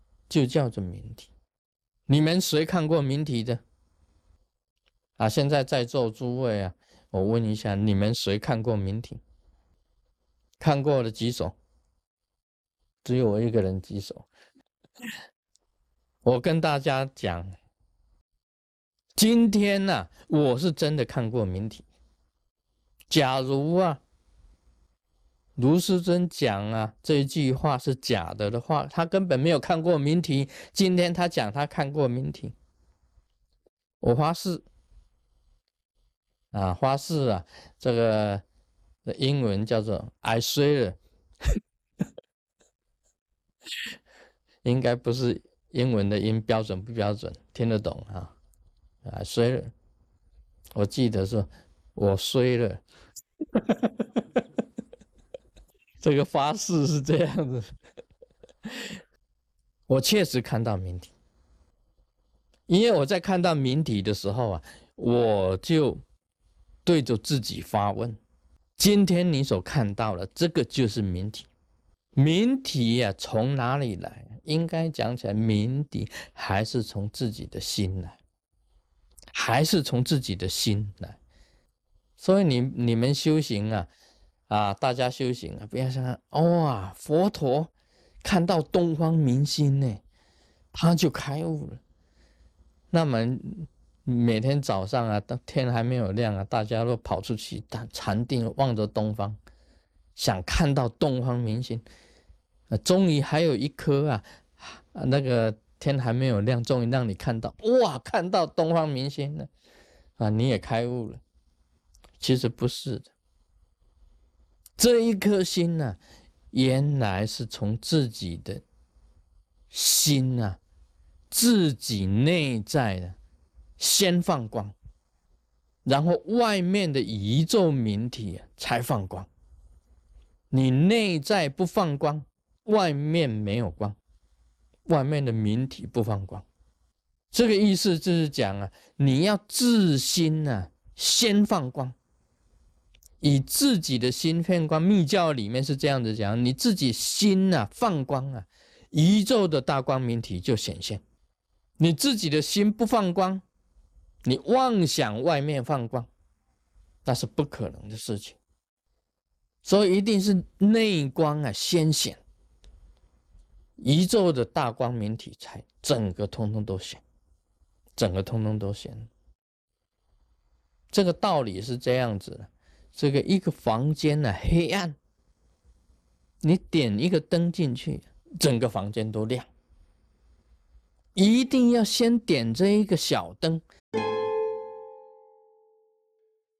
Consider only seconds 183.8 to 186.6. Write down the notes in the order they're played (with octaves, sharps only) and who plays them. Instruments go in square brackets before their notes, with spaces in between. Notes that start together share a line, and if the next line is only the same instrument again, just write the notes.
[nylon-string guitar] A4 C5 G#5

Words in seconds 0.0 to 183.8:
就叫做明体。你们谁看过明体的？啊，现在在座诸位啊，我问一下，你们谁看过明体？看过的举手，只有我一个人举手。我跟大家讲。今天呢，我是真的看过明体。假如啊，卢师尊讲啊这句话是假的的话，他根本没有看过明体。今天他讲他看过明体，我发誓啊，发誓啊，这个 英文叫做 I swear，应该不是英文的音标准不标准，听得懂啊？啊，衰了！我记得是，我衰了。这个发誓是这样子。我确实看到明体，因为我在看到明体的时候啊，我就对着自己发问：今天你所看到的这个就是明体。明体呀，从哪里来？应该讲起来，明体还是从自己的心来，还是从自己的心来。所以你你们修行啊，啊，大家修行啊，不要想哇，佛陀看到东方明星呢，他就开悟了。那么每天早上啊，当天还没有亮啊，大家都跑出去，禅定望着东方。想看到东方明星，啊，终于还有一颗啊，那个天还没有亮，终于让你看到，哇，看到东方明星了，啊，你也开悟了。其实不是的，这一颗心呢，原来是从自己的心啊，自己内在的先放光，然后外面的宇宙明体才放光。你内在不放光，外面没有光，外面的明体不放光，这个意思就是讲啊，你要自心啊，先放光，以自己的心放光。密教里面是这样子讲，你自己心呐放光啊，宇宙的大光明体就显现。你自己的心不放光，你妄想外面放光，那是不可能的事情。所以一定是内光啊先显，宇宙的大光明体才整个通通都显，整个通通都显。这个道理是这样子的：这个一个房间呢黑暗，你点一个灯进去，整个房间都亮。一定要先点这一个小灯，